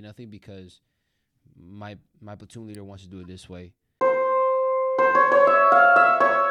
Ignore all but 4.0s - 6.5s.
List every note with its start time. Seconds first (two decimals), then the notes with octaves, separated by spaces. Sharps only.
4.01 C5
4.98 C5
5.15 C#5
5.32 C#5
5.47 E5
5.72 F5
5.96 E5
6.20 C#5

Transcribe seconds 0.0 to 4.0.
nothing because my my platoon leader wants to do it this way.